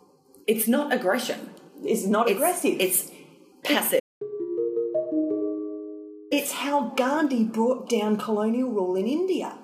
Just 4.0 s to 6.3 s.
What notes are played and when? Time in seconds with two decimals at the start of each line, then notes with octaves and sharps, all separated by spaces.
4.21 G#4
4.40 F4
4.57 A#4
4.76 A#4
4.94 D#5
5.12 D#4
5.30 G#4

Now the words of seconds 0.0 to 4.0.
it's not aggression. It's not It's- aggressive. It's passive.